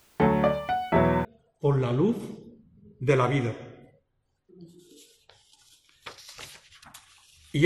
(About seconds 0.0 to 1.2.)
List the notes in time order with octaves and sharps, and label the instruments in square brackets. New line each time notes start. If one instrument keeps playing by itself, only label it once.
[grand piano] D2 D3 F#3 A4
D5
F#5
E2 B2 F#3 E5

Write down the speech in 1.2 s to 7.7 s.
por la luz de la vida. Y